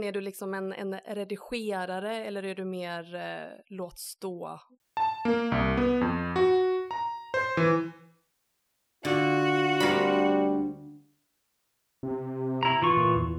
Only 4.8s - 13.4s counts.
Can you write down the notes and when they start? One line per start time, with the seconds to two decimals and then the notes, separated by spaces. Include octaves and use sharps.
4.97 A5
5.25 A#3
5.52 C2
5.77 B3
6.01 F2
6.36 F#4
6.91 A#5
7.34 C5
7.57 E3
9.05 D3 F4 F#4
9.80 D2 G3 C4 A#4 F5 B5
12.03 C3
12.63 E4 A#5
12.82 E3 F4 C#6
12.97 A#2
13.16 E2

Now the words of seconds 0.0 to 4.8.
Är du liksom en, en redigerare eller är du mer eh, låt stå